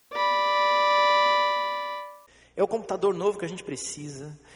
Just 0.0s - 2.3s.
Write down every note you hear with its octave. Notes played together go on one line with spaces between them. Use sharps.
D5 B5